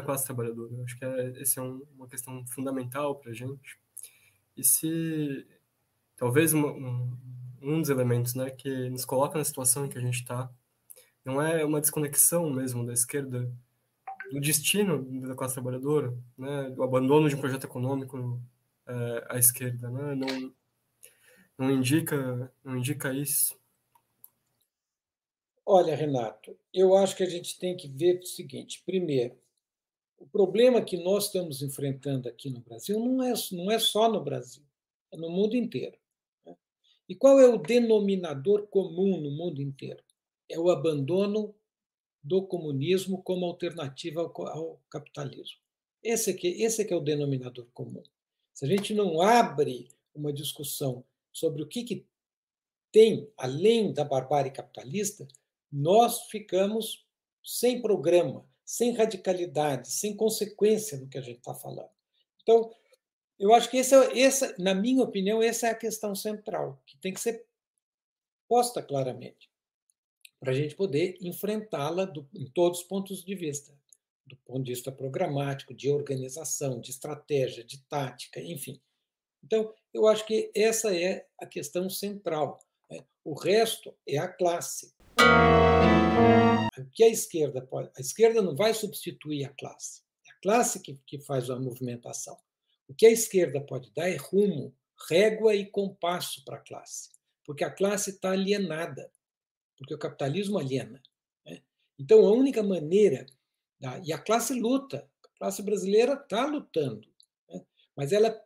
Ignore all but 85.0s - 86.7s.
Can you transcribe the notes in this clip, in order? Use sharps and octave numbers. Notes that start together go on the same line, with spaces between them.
E2 A#3 B3 C#4 B4 E5
F3 A3 E4
A2 A#3 A#5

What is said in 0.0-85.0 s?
classe trabalhadora. Eu acho que é, essa é um, uma questão fundamental para a gente. E se talvez uma, um, um dos elementos né, que nos coloca na situação em que a gente está não é uma desconexão mesmo da esquerda do destino da classe trabalhadora, né, do abandono de um projeto econômico é, à esquerda, né, não, não indica, não indica isso. Olha, Renato, eu acho que a gente tem que ver o seguinte: primeiro, o problema que nós estamos enfrentando aqui no Brasil não é, não é só no Brasil, é no mundo inteiro. Né? E qual é o denominador comum no mundo inteiro? É o abandono do comunismo como alternativa ao, ao capitalismo. Esse é, que, esse é que é o denominador comum. Se a gente não abre uma discussão sobre o que, que tem além da barbárie capitalista, nós ficamos sem programa, sem radicalidade, sem consequência no que a gente está falando. Então, eu acho que essa, essa, na minha opinião, essa é a questão central, que tem que ser posta claramente, para a gente poder enfrentá-la em todos os pontos de vista, do ponto de vista programático, de organização, de estratégia, de tática, enfim. Então, eu acho que essa é a questão central. Né? O resto é a classe.